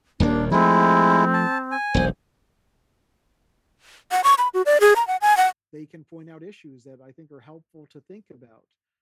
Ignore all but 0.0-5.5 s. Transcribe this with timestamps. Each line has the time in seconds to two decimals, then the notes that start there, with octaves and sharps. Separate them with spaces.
0.20 D#1 D#2 A#3 D4
0.52 F3 G#3 A3 C4 E4
1.34 A5
1.72 G#5
1.94 E1 B1 C5
4.11 F#5
4.24 C#6
4.38 B5
4.54 F#4
4.66 D5
4.81 G#4
4.96 A#5
5.07 F#5
5.22 G#5
5.37 F#5